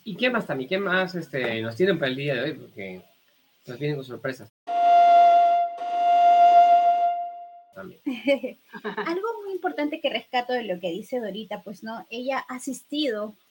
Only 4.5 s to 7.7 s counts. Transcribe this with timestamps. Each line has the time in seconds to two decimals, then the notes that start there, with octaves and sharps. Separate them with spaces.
4.73 F5
5.84 F5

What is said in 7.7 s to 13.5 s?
también. Algo muy importante que rescato de lo que dice Dorita, pues no, ella ha asistido